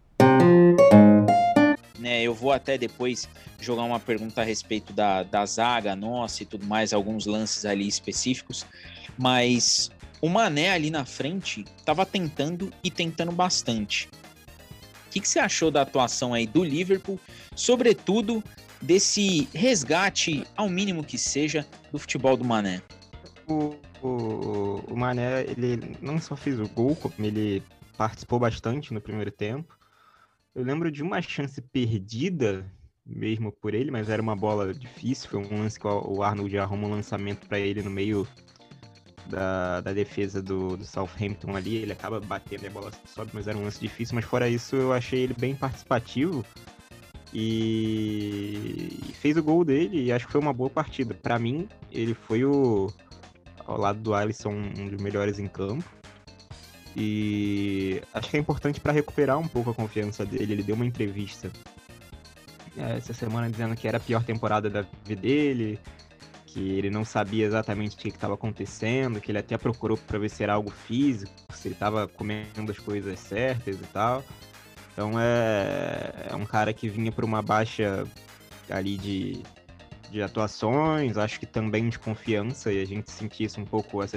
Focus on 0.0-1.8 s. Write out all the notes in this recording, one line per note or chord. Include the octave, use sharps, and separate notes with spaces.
C3
F3
C#5
G#2
F5
D4